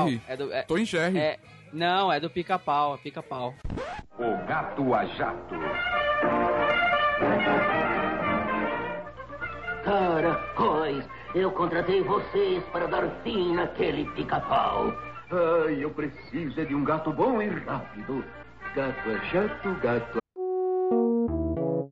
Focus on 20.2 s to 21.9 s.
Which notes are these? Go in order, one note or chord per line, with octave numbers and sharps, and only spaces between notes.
F#4
A#3
D#2 E4
C#3 E3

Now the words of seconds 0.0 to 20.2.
Jerry. É do. É, Tom Jerry. é- não, é do pica-pau, é pica-pau. O gato a jato. Caracóis, eu contratei vocês para dar fim naquele pica-pau. Ai, eu preciso é de um gato bom e rápido. Gato a jato, gato